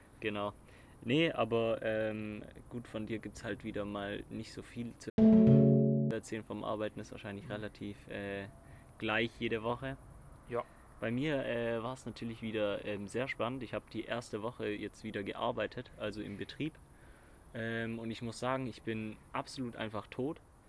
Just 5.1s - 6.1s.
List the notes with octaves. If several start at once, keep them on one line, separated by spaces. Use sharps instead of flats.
A3
F#3
C#3